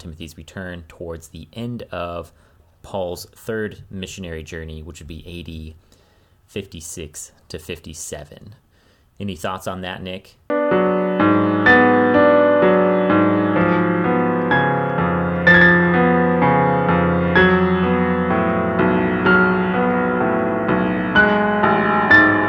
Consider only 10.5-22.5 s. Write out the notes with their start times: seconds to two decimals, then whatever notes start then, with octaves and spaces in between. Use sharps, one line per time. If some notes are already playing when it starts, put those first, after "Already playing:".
Already playing: B3 D4
10.71 F#3
11.20 G#2
11.66 B3 A6
12.14 D4
12.62 F#3
13.10 G#2
13.56 F3
14.04 B3
14.51 C#3 G#6
14.98 F2
15.47 F3 A6
15.54 G#6
15.61 A6
15.94 B3
16.42 C#3
16.89 F2
17.36 F#3 G#6
17.83 B3
18.30 A2
18.79 B1
19.25 F#3 F6
19.74 B3
20.20 A2
20.68 B1
21.15 G#3 F#6
21.63 A1
22.10 G#2 A6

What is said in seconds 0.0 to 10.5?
Timothy's return towards the end of Paul's third missionary journey, which would be AD 56 to 57. Any thoughts on that, Nick?